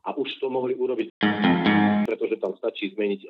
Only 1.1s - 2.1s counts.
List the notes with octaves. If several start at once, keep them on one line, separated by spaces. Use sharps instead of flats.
G#2
F2
G#2